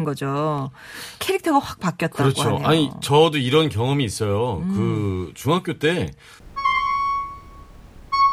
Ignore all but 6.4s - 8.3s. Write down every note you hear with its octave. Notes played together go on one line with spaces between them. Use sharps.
C#6
C6
C#6
C#6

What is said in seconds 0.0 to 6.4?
거죠. 캐릭터가 확 바뀌었다고 그렇죠. 하네요. 음. 아니 저도 이런 경험이 있어요. 그 중학교 때